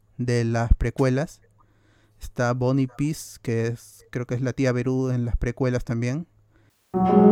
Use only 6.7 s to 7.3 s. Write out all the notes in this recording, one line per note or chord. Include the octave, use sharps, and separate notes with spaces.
F#3
G#3